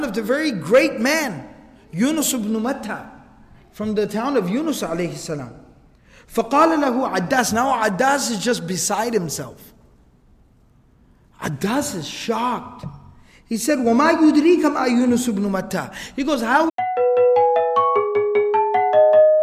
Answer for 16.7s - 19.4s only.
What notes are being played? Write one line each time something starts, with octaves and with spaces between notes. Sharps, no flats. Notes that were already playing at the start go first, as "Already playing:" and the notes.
F#5
B4
B4
G#5
E5
C#6
G#4
G#4
G#4
A5
F#5
D#5
D#5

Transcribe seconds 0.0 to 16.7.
of the very great man, Yunus ibn Matta, from the town of Yunus alayhi salam. فَقَالَ لَهُ Now Addas is just beside himself. Addas is shocked. He said, وَمَا يُدْرِيكَ مَا يُونُسُ بْنُ مَتَّى He goes, how